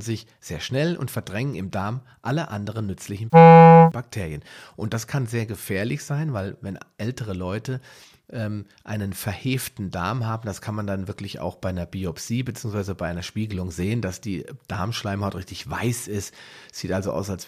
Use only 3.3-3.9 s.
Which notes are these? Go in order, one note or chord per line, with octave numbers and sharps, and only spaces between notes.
E3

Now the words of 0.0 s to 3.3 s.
sich sehr schnell und verdrängen im Darm alle anderen nützlichen